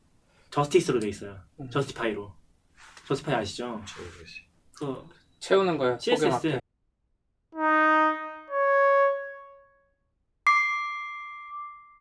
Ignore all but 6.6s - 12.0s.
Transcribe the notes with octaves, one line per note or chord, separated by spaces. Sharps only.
D#4
C#5
D6 C7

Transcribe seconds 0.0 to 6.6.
저스티스로 돼 있어요. 음. 저스티파이로. 저스티파이 아시죠? 그 채우는. 폭에 CSS.